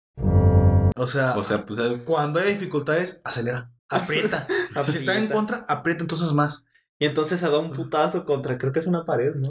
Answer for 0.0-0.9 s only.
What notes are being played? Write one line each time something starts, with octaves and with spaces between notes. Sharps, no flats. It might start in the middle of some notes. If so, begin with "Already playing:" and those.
G1 F2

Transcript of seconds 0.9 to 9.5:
O sea, O sea, pues es- cuando hay dificultades, acelera, aprieta. si está en contra, aprieta entonces más. Y entonces se da un putazo contra, creo que es una pared, ¿no?